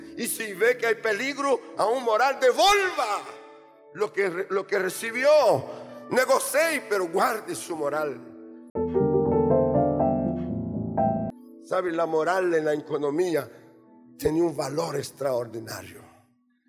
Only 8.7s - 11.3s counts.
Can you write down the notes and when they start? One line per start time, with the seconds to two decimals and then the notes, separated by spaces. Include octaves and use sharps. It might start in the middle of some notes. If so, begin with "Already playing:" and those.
8.75 E2 A4
8.94 G4 A#4
9.00 D3
9.13 G4 A#4
9.25 E2
9.32 A4
9.49 D3 C5 E5
9.74 D3 D5 F5
9.99 E2 E5 G5
10.24 F3
10.49 A1
10.73 A1
10.97 A1 E5 G5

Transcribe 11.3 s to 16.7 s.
¿Sabe? La moral en la economía tenía un valor extraordinario.